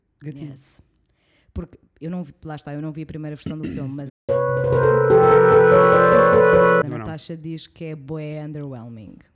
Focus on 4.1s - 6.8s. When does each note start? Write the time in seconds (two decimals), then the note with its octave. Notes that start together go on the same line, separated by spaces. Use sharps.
4.29 C3 B4 C#5
4.49 C3
4.57 C5
4.64 B4
4.70 C3 A#4 C5
4.83 A4 B4
4.91 A#3
5.10 F3 G4 A4
5.23 A#4
5.31 F3 A4 B4
5.51 F3 A4 B4
5.72 F3 B4 C#5
5.92 F3 C5 D5
6.12 A#3 B4 C#5
6.33 A#3 A4 B4
6.53 F3 B4 C#5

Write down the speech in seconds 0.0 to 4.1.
gatinho. Yes. Porque eu não vi, lá está, eu não vi a primeira versão do filme, mas